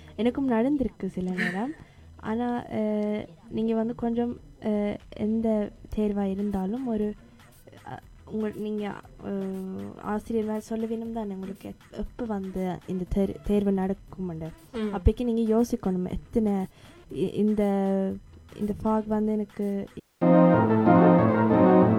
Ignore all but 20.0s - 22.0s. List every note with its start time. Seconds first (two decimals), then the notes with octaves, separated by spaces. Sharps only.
20.21 F3 C4 D#4
20.54 A2 A#4
20.70 A4
20.86 F3 C4 D#4 F4
20.95 F#4
21.02 A4
21.18 A2 C#5
21.28 C5
21.34 A#4
21.50 F#3 C4 D#4 A4
21.66 F#4
21.82 A2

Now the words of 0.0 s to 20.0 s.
எனக்கும் நடந்திருக்கு சில நேரம். ஆனால் நீங்கள் வந்து கொஞ்சம் எந்த தேர்வாக இருந்தாலும் ஒரு உங்கள் நீங்கள் ஆசிரியர் மாதிரி சொல்ல வேணும் தானே உங்களுக்கு? எப்போ வந்து இந்த தேர் தேர்வு நடக்கும்ண்டு. அப்போக்கி நீங்கள் யோசிக்கணும். எத்தனை இந்த இந்த ஃபாக் வந்து எனக்கு